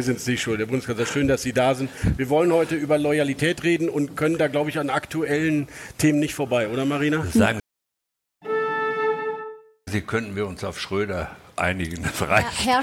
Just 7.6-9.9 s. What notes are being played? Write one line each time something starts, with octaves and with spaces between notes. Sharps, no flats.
A4 A5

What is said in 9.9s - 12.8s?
Sie, könnten wir uns auf Schröder einigen. Das reicht. Herr